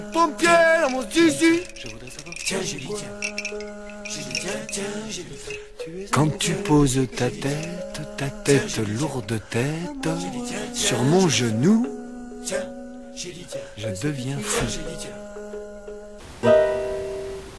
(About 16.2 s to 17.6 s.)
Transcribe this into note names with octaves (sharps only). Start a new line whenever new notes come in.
G4 A#4 B4 C#5 D#5 E5